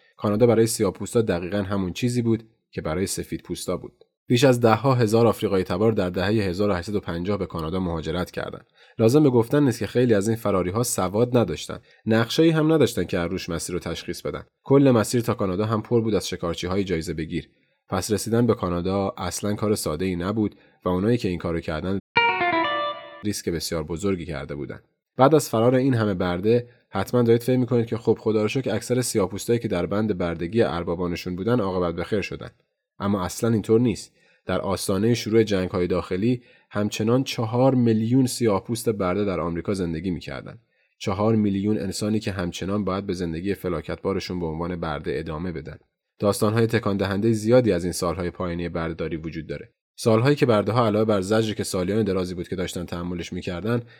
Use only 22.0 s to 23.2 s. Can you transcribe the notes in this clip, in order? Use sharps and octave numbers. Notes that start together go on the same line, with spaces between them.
A#4
F#4
F4
E4
D5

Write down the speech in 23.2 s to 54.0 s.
ریسک بسیار بزرگی کرده بودند. بعد از فرار این همه برده حتما دارید فکر می‌کنید که خب خدا رو که اکثر سیاپوستایی که در بند بردگی اربابانشون بودن عاقبت بخیر شدن اما اصلا اینطور نیست در آستانه شروع جنگ های داخلی همچنان چهار میلیون سیاهپوست برده در آمریکا زندگی می‌کردند. چهار میلیون انسانی که همچنان باید به زندگی فلاکتبارشون به عنوان برده ادامه بدن. داستانهای تکان دهنده زیادی از این سالهای پایانی بردهداری وجود داره. سالهایی که برده ها علاوه بر زجری که سالیان درازی بود که داشتن تحملش می‌کردن